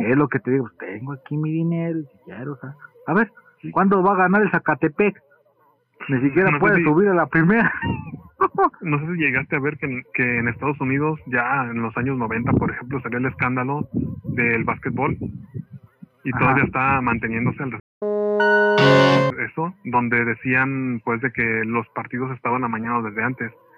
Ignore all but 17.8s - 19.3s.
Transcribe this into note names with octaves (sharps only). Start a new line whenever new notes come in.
G#3
A#5 F#6
C#3 F#3 C#4 C5